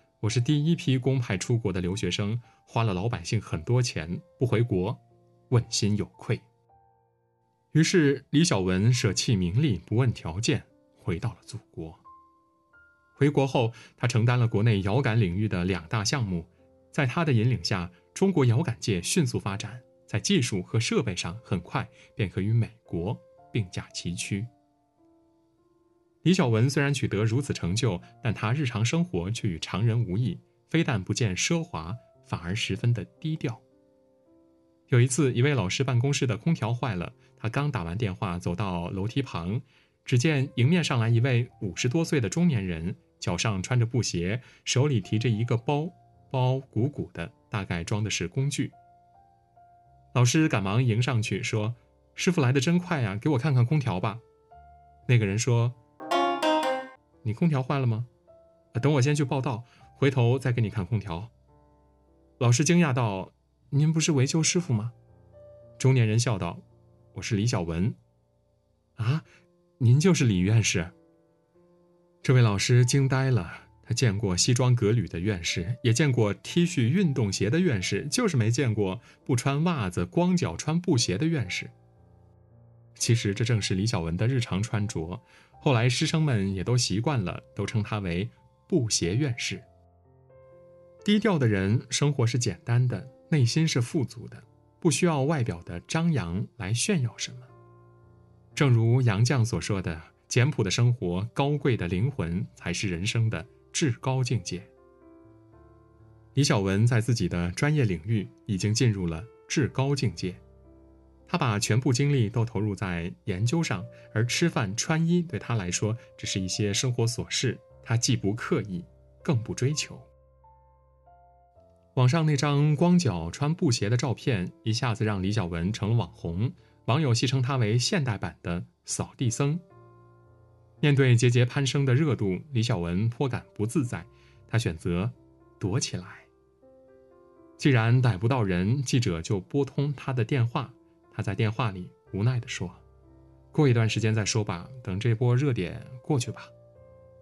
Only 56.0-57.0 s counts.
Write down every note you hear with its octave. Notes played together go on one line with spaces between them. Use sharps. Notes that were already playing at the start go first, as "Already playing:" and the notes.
Already playing: C3 D#3
C#4 F4
C4 D#4
C4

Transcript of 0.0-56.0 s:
：“我是第一批公派出国的留学生，花了老百姓很多钱，不回国，问心有愧。”于是，李小文舍弃名利，不问条件。回到了祖国。回国后，他承担了国内遥感领域的两大项目，在他的引领下，中国遥感界迅速发展，在技术和设备上很快便可与美国并驾齐驱。李小文虽然取得如此成就，但他日常生活却与常人无异，非但不见奢华，反而十分的低调。有一次，一位老师办公室的空调坏了，他刚打完电话，走到楼梯旁。只见迎面上来一位五十多岁的中年人，脚上穿着布鞋，手里提着一个包，包鼓鼓的，大概装的是工具。老师赶忙迎上去说：“师傅来的真快呀，给我看看空调吧。”那个人说